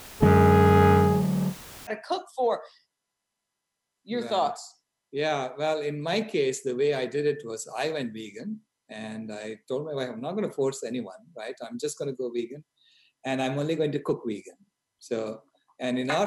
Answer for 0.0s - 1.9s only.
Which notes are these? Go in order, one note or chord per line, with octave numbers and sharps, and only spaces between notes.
F#2 D3 F#3 G#3 G#4